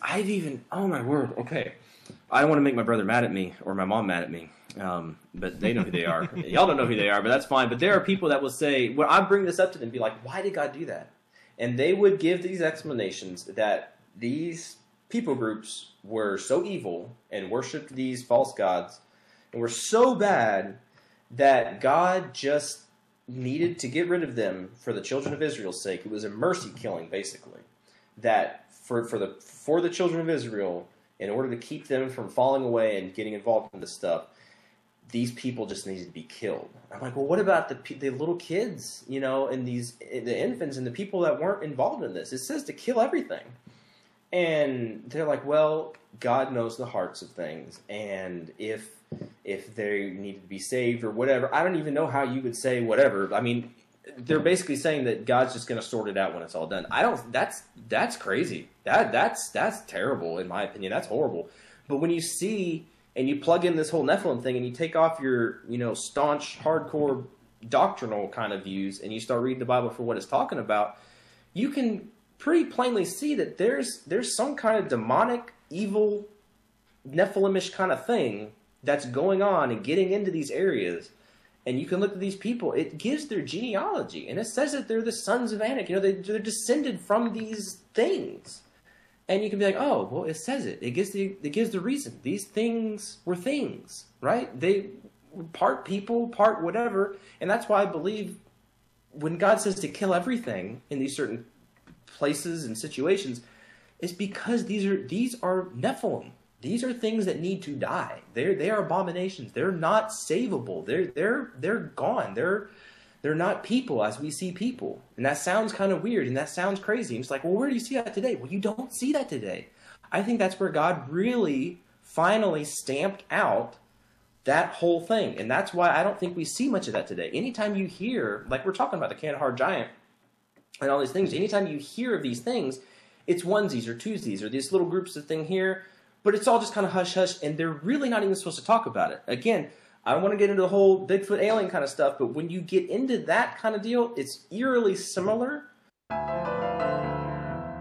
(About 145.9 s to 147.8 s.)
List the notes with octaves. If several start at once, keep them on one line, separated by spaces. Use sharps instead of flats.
D2 E5 G#5
C5 E5
F3
B4 D5
D2 D5 F5
D3 C5 E5
D2
F3
E2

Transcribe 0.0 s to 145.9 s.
I've even, oh my word, okay. I don't want to make my brother mad at me or my mom mad at me, um, but they know who they are. Y'all don't know who they are, but that's fine. But there are people that will say, when I bring this up to them, be like, why did God do that? And they would give these explanations that these people groups were so evil and worshiped these false gods and were so bad that God just needed to get rid of them for the children of Israel's sake. It was a mercy killing, basically. That for, for the for the children of Israel, in order to keep them from falling away and getting involved in this stuff, these people just needed to be killed. I'm like, well, what about the the little kids, you know, and these the infants and the people that weren't involved in this? It says to kill everything. And they're like, well, God knows the hearts of things, and if if they needed to be saved or whatever, I don't even know how you would say whatever. I mean, they're basically saying that God's just going to sort it out when it's all done. I don't. That's that's crazy. That that's that's terrible in my opinion. That's horrible. But when you see and you plug in this whole Nephilim thing and you take off your you know staunch hardcore doctrinal kind of views and you start reading the Bible for what it's talking about, you can pretty plainly see that there's there's some kind of demonic, evil, Nephilimish kind of thing that's going on and getting into these areas. And you can look at these people; it gives their genealogy, and it says that they're the sons of Anak. You know, they, they're descended from these things. And you can be like, oh, well, it says it. It gives the it gives the reason. These things were things, right? They were part people, part whatever, and that's why I believe when God says to kill everything in these certain places and situations is because these are these are Nephilim. These are things that need to die. They're they are abominations. They're not savable. They're they're they're gone. They're they're not people as we see people. And that sounds kind of weird and that sounds crazy. And it's like, well, where do you see that today? Well, you don't see that today. I think that's where God really finally stamped out that whole thing. And that's why I don't think we see much of that today. Anytime you hear, like we're talking about the Kandahar Giant and all these things, anytime you hear of these things, it's onesies or twosies or these little groups of thing here, but it's all just kind of hush hush, and they're really not even supposed to talk about it. Again, I don't want to get into the whole Bigfoot alien kind of stuff, but when you get into that kind of deal, it's eerily similar